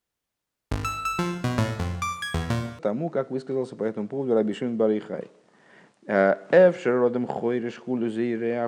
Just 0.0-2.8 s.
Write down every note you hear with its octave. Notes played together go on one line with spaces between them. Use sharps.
G#1
E6
E6
F3
B2
A2
F2
D6
G#6
E2
A#2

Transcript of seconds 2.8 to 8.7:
тому, как высказался по этому поводу Рабишин Барихай. Эвшер родом хойриш хулю зейрея